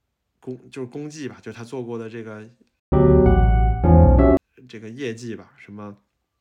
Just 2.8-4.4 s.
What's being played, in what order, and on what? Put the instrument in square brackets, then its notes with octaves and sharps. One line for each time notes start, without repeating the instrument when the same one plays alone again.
[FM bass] D2 [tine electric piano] B2 F#3 G4
[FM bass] A1 [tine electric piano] F#5
[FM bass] E2 [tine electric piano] G#2 F3 C#4
[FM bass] B1
[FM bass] C#4 [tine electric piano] F#4 G4 E5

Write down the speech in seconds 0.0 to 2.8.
功，就是功绩吧，就是他做过的这个